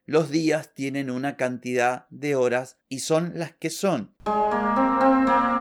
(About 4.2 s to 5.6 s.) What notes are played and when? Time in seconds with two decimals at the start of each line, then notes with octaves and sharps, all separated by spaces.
4.26 G#3
4.51 A#3
4.76 C4
5.01 C4
5.27 A#3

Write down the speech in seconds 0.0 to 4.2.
Los días tienen una cantidad de horas y son las que son.